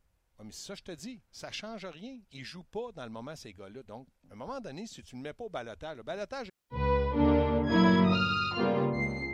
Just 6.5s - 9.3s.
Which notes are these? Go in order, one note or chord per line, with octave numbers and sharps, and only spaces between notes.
C#2 B4
D#2 D3 A#3 D4
G1 A#2 F#3 A#3 E4 G#6
D#6 F6
C#3 G3 A#3 B3 F4
C#2 C7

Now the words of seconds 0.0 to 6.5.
Mais c'est ça, je te dis. Ça ne change rien. Ils ne jouent pas dans le moment, ces gars-là. Donc, à un moment donné, si tu ne le mets pas au balotage, le balotage